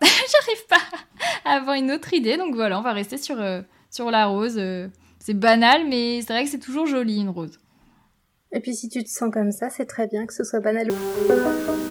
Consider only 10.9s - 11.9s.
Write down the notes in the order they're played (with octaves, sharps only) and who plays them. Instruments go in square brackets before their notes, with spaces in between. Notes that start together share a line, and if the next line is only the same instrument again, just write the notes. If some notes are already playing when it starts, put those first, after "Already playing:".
Already playing: [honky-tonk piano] G3
G#3
B3
D#4
D#4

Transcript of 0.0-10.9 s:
J'arrive pas à avoir une autre idée, donc voilà, on va rester sur, euh, sur la rose. c'est banal, mais c'est vrai que c'est toujours joli une rose. Et puis si tu te sens comme ça, c'est très bien que ce soit banal